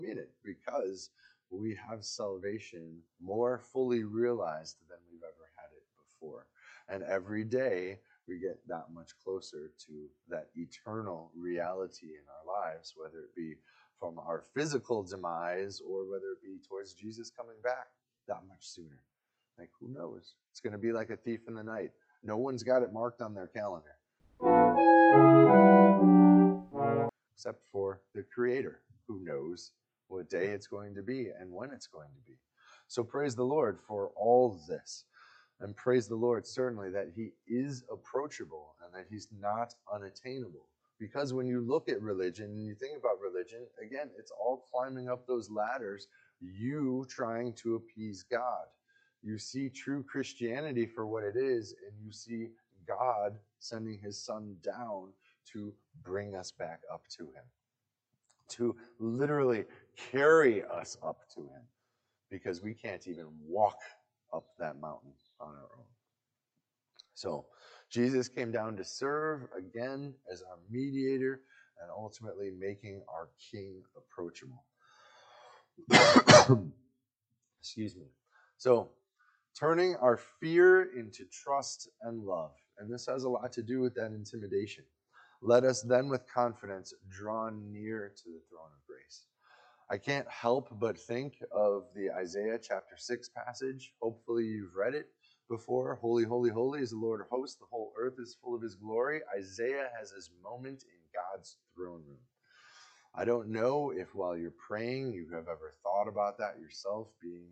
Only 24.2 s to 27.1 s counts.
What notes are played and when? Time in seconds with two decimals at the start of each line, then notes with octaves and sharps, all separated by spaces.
24.42 A#1 B3 F4 F#4 A4 B4
24.75 E4 C5 C#5 G#5
25.11 C#3 E4 G#4
25.45 F#3 G3 E4 F4 B4 F#5
25.97 F#3 D4 G4
26.73 A#2 C#3